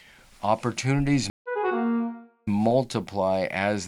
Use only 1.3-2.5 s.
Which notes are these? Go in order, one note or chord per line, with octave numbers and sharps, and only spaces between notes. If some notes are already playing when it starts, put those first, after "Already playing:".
B4
G#4
F#4
A#3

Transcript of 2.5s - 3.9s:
multiply as